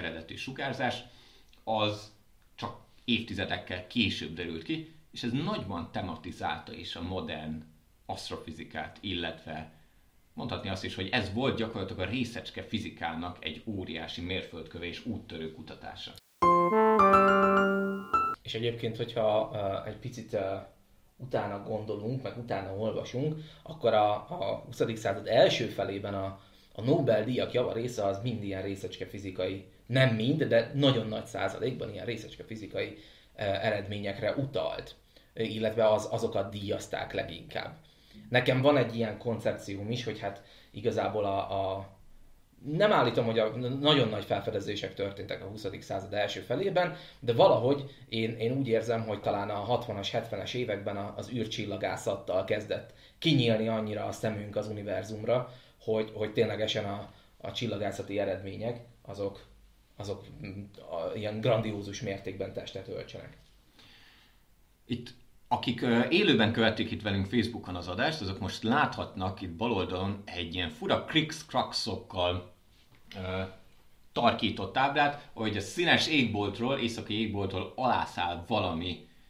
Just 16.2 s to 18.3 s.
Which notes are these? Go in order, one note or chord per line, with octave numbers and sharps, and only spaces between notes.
F3 C6
A3
G3 D6
E6
F6
E6
F6
E6